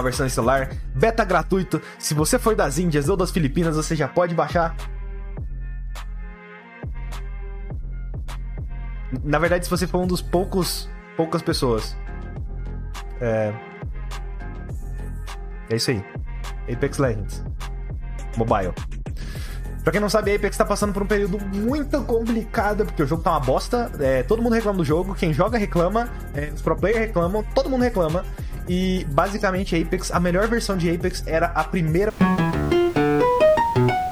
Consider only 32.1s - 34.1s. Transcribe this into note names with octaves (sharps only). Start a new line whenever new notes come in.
F#3
E3
D2
F4
D3
B4
D#5
A#5
B2
F#5